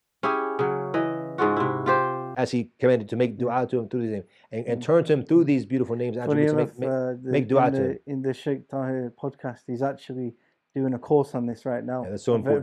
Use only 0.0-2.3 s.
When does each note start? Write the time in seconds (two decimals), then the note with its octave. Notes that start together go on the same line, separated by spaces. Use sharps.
0.23 C#4 E4 G4 G#4
0.59 C#3 F#3
0.94 E3 D#5
1.38 G#2 G#3 F4 F#4
1.57 C3 E4
1.86 F4 G4 C5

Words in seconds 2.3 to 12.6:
as He commanded to make dua to Him through these names and, and turn to Him through these beautiful names attributes. to enough make, uh, make, uh, the, make dua in, to the, Him. in the Sheikh Tahir podcast he's actually doing a course on this right now Yeah, that's so A important.